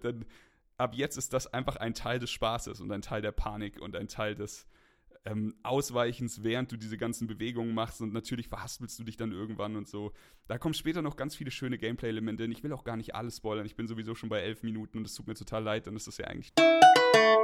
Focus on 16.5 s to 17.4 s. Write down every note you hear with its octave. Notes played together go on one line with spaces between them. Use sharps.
E4
F#5
B4
A3